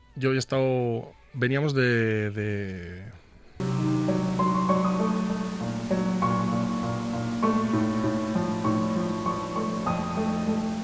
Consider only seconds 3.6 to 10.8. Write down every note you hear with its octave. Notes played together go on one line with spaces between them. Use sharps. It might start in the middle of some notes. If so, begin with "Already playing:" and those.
Already playing: C3 F#3
D#3
F#3
F#3 C6
C#6
F#3 C#6
D#6
A3
A3
A#2
F#3
A#2 C#6
A#2
A#2
A#2
A3 C#6
A2
A2
F3
A2 C#6
F3
F3 C#6
A3 C#6
F2 D#6
A3
A3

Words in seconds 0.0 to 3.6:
Yo había estado. Veníamos de. de,